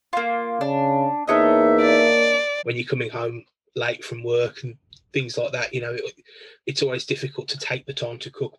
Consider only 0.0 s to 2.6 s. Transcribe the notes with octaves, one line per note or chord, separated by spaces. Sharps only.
A#3 F4
C#3 D4
E2 A#3 D4 D#4 C#5 D#5 E5
D5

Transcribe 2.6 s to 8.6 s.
when you're coming home late from work and things like that, you know, it, it's always difficult to take the time to cook.